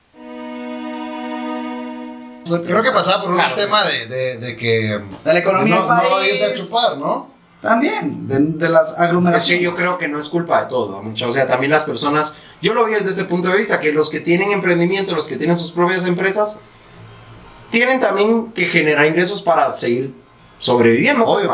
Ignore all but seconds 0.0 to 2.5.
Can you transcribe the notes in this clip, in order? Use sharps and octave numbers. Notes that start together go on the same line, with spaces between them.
B3 D#4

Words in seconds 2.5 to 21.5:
fuerte. Creo que pasaba por un Claro. tema de, de, de que. De la economía no, del no país. irse a chupar, ¿no? También, de, de las Es aglomeraciones. que yo creo que no es culpa de todo, mucho. O sea, también las personas, yo lo vi desde este punto de vista, que los que tienen emprendimiento, los que tienen sus propias empresas, tienen también que generar ingresos para seguir sobreviviendo. Obvio,